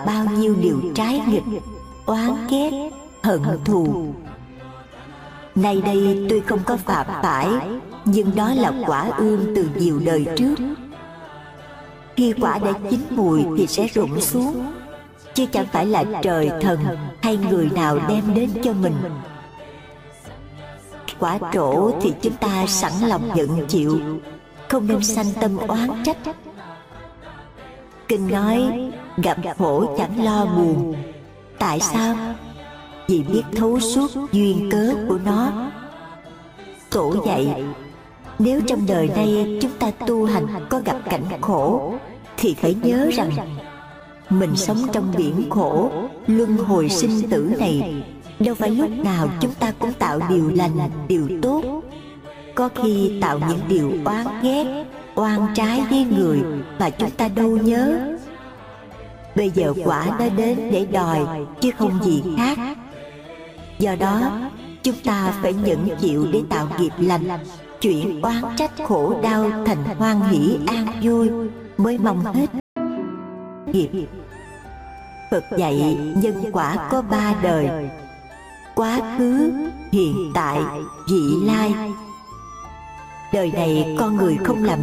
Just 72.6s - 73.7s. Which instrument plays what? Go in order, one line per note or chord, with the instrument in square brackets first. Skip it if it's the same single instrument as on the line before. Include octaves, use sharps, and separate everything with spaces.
[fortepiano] B2 E4
F#3